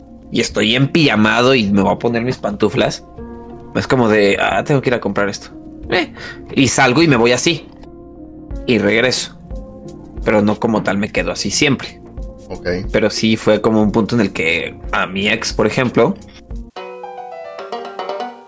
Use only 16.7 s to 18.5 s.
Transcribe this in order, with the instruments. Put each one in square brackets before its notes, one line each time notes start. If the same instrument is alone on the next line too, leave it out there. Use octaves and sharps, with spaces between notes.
[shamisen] F#3 [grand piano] B4
[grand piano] G5
F#5
E5
D5
[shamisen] G3 [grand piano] C#5
[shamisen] A#3
[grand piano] G4
[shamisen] G3
[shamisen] F#3 [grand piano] A#4
[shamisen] G3
B3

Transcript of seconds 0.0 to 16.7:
y estoy en pijamado y me voy a poner mis pantuflas, es como de, ah, tengo que ir a comprar esto. Eh, y salgo y me voy así. Y regreso. Pero no como tal me quedo así siempre. Ok. Pero sí fue como un punto en el que a mi ex, por ejemplo,